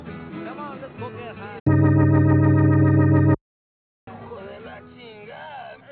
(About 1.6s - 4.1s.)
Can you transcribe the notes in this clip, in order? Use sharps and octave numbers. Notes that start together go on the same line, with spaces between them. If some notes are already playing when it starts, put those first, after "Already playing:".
G2 C#3 D#4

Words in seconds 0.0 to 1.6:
Come on, let's go get high.